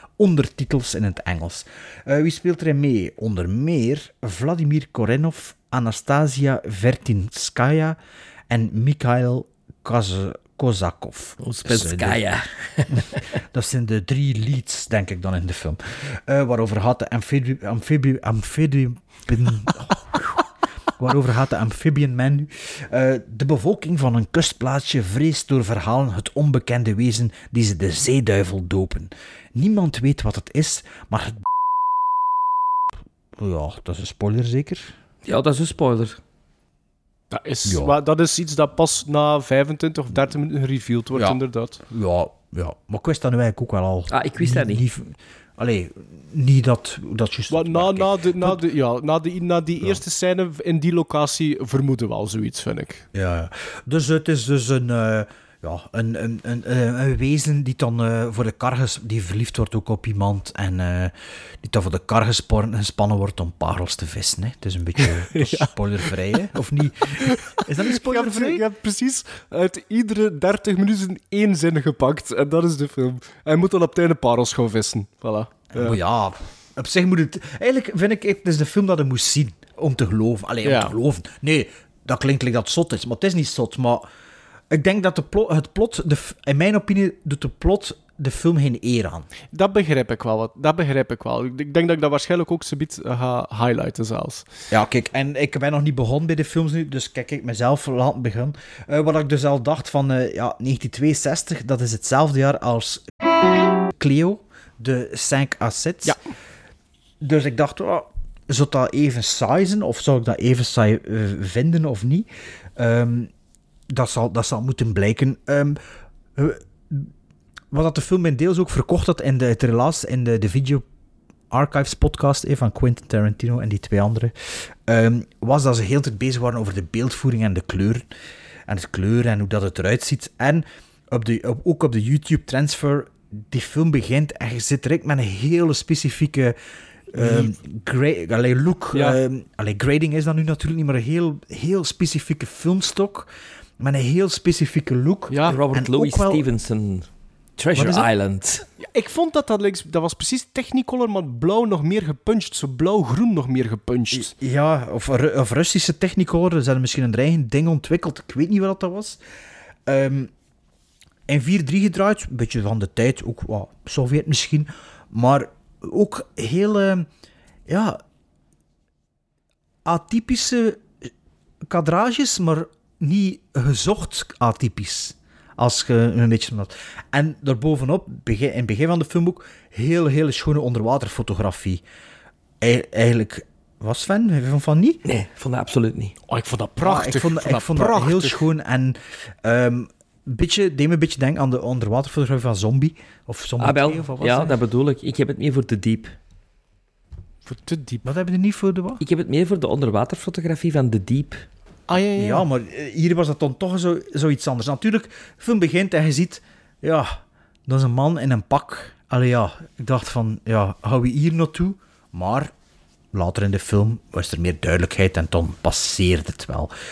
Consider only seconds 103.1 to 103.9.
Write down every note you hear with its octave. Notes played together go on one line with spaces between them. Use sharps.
C#4 E4
F#3
G4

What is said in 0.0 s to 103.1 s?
ondertitels in het Engels. Eh, wie speelt erin mee? Onder meer Vladimir Korenov, Anastasia Vertinskaya en Mikhail Kaz Kozakov. Ospetskaya. Dat zijn de drie leads, denk ik dan in de film. Eh, waarover gaat de amphibie waarover gaat de Amphibian Man nu? Eh, de bevolking van een kustplaatsje vreest door verhalen het onbekende wezen die ze de zeeduivel dopen. Niemand weet wat het is, maar het... Ja, dat is een spoiler zeker? Ja, dat is een spoiler. Dat is, Ja. maar dat is iets dat pas na 25 of 30 minuten gereveeld wordt, Ja. inderdaad. Ja, ja, maar ik wist dat nu eigenlijk ook wel al. Ah, ik wist dat niet. niet allee, niet dat, dat juist... Maar na, na, de, na, de, ja, na, de, na die eerste scène in die locatie vermoeden we al zoiets, vind ik. Ja, ja. dus het is dus een, eh, ja, een, een, een, een, een wezen die dan eh, voor de kar ges- die verliefd wordt ook op iemand en eh, die dan voor de kar gespannen, gespannen wordt om parels te vissen. Hè. Het is een beetje spoilervrij, hè? of niet? Is dat niet spoilervrij? Je hebt precies uit iedere 30 minuten één zin gepakt. En dat is de film. Hij moet dan op het einde parels gaan vissen. Voilà. Maar ja, op zich moet het... Eigenlijk vind ik, het is de film dat je moest zien om te geloven. Allee, om Ja. te geloven. Nee, dat klinkt like dat het zot is, maar het is niet zot. Maar ik denk dat de plot, het plot, de, in mijn opinie, doet de plot de film geen eer aan. Dat begrijp ik wel. Wat. Dat begrijp ik wel. Ik denk dat ik dat waarschijnlijk ook zoiets eh, ga highlighten zelfs. Ja, kijk, en ik ben nog niet begonnen bij de films nu, dus kijk, ik mezelf laten beginnen. Eh, wat ik dus al dacht van, eh, ja, 1962, dat is hetzelfde jaar als